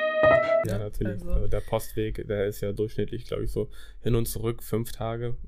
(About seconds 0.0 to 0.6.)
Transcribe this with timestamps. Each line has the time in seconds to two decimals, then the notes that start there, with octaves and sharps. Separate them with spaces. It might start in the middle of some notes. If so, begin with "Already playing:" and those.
Already playing: D#5
0.23 D#5
0.31 E5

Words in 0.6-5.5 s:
Ne? Ja, natürlich. Also, der Postweg, der ist ja durchschnittlich, glaube ich, so hin und zurück fünf Tage.